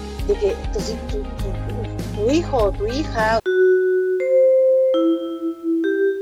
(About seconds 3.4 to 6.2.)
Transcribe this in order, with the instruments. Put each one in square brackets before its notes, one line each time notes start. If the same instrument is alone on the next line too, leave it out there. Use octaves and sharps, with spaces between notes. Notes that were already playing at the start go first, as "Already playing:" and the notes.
[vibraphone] F#4
C5
E4
G4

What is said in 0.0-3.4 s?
de que tu, tu, tu hijo o tu hija